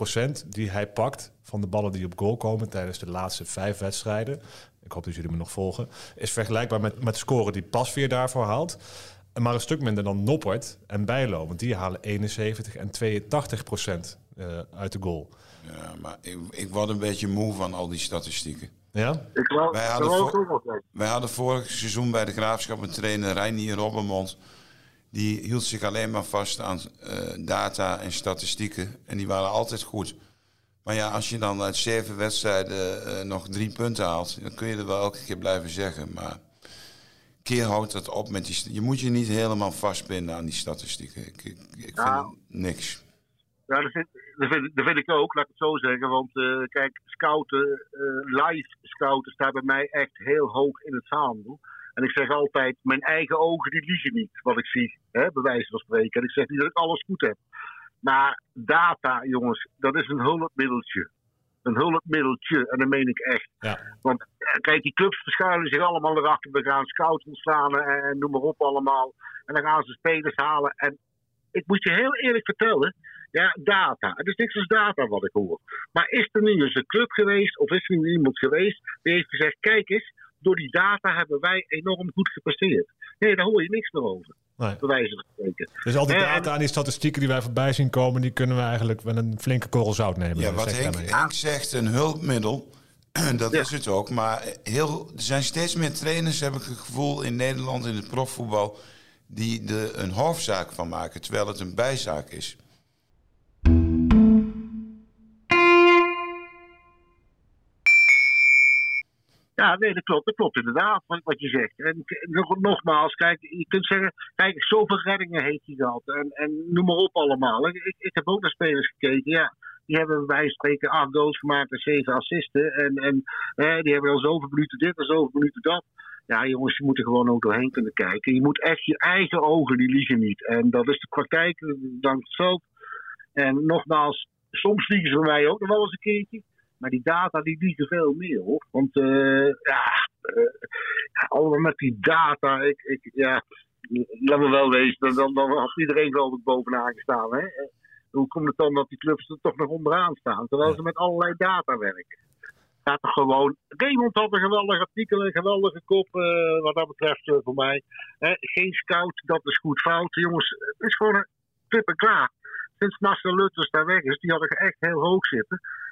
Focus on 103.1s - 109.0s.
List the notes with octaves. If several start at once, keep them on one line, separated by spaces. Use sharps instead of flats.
E2
A3
F4
D7
C#7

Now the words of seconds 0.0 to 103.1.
64% die hij pakt van de ballen die op goal komen tijdens de laatste vijf wedstrijden, ik hoop dat jullie me nog volgen, is vergelijkbaar met, met de score die Pasveer daarvoor haalt. Maar een stuk minder dan Noppert en Bijlo, want die halen 71 en 82 procent uh, uit de goal. Ja, maar ik, ik word een beetje moe van al die statistieken. Ja? Ik wou, wij, hadden voor, wij hadden vorig seizoen bij de Graafschap een trainer, Reinier Robbermond. Die hield zich alleen maar vast aan eh, data en statistieken. En die waren altijd goed. Maar ja, als je dan uit zeven wedstrijden eh, nog drie punten haalt, dan kun je er wel elke keer blijven zeggen. Maar keer houdt dat op met die. Je moet je niet helemaal vastbinden aan die statistieken. Ik, ik, ik vind niks. Ja, dat vind, dat, vind, dat vind, ik ook, laat ik het zo zeggen. Want uh, kijk, scouten, live scouten staat bij mij echt heel hoog in het vaandel. En ik zeg altijd, mijn eigen ogen die liegen niet, wat ik zie, hè, bij wijze van spreken. En ik zeg niet dat ik alles goed heb. Maar data, jongens, dat is een hulpmiddeltje. Een hulpmiddeltje, en dat meen ik echt. Ja. Want kijk, die clubs verschuilen zich allemaal erachter. We gaan scouts ontslaan en, en noem maar op allemaal. En dan gaan ze spelers halen. En ik moet je heel eerlijk vertellen, ja, data. Het is niks als data wat ik hoor. Maar is er nu eens een club geweest, of is er nu iemand geweest die heeft gezegd: kijk eens, door die data hebben wij enorm goed gepresteerd. Nee, daar hoor je niks meer over. Nee. Bij wijze van spreken. Dus al die data en die statistieken die wij voorbij zien komen, die kunnen we eigenlijk met een flinke korrel zout nemen. Ja, wat Henk, Henk zegt, een hulpmiddel. Dat is het ook. Maar heel, er zijn steeds meer trainers, heb ik het gevoel, in Nederland in het profvoetbal, die er een hoofdzaak van maken, terwijl het een bijzaak is.